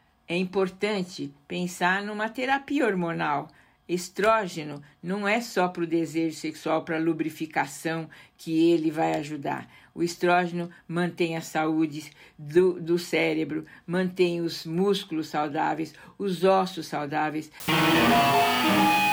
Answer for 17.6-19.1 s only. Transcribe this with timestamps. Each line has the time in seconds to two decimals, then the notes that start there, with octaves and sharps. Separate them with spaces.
17.69 D#3 E3
17.94 E2 A#2
18.10 G#4 F5
18.34 B3 A5
18.65 G3 D#4
18.77 C#3 G#5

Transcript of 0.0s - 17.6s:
É importante pensar numa terapia hormonal Estrógeno não é só para o desejo sexual, para a lubrificação que ele vai ajudar. O estrógeno mantém a saúde do, do cérebro, mantém os músculos saudáveis, os ossos saudáveis,